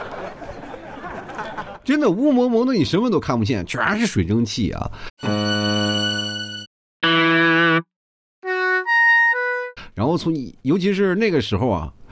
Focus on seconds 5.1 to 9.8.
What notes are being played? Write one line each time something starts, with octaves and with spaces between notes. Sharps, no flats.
G#2 F#6
E3
F#4
A#5
B4